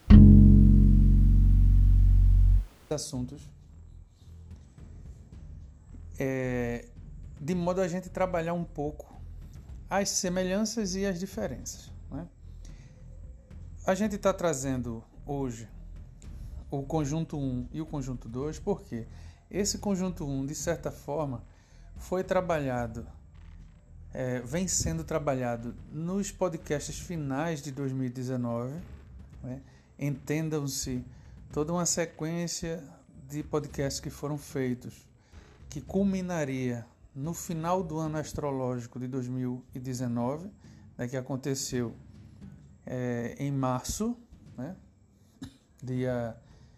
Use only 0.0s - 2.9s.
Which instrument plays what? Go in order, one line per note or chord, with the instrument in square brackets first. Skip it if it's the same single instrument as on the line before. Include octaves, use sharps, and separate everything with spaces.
[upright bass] F#1 G#3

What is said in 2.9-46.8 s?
assuntos, é, de modo a gente trabalhar um pouco as semelhanças e as diferenças. Né? A gente está trazendo hoje o conjunto 1 e o conjunto 2, porque esse conjunto 1, de certa forma, foi trabalhado, é, vem sendo trabalhado nos podcasts finais de 2019. Né? Entendam-se toda uma sequência de podcasts que foram feitos, que culminaria no final do ano astrológico de 2019, né, que aconteceu é, em março, né, dia